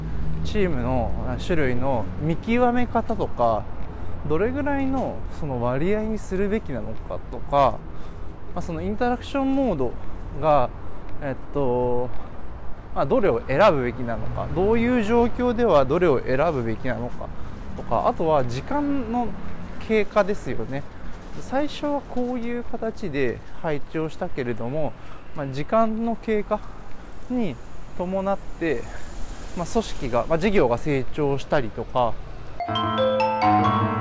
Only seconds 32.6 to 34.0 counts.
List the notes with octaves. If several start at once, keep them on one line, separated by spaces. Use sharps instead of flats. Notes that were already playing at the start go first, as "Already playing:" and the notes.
Already playing: F5
A2
C6
A2
C5
A5
G#2 F#5
A#2
A2 C#6
A2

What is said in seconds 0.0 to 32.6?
チームの種類の見極め方とかどれぐらいのその割合にするべきなのかとか、まあ、そのインタラクションモードがえっと、まあ、どれを選ぶべきなのかどういう状況ではどれを選ぶべきなのかとかあとは時間の経過ですよね。最初はこういう形で配置をしたけれども、まあ、時間の経過に伴って、まあ、組織が、まあ、事業が成長したりとか、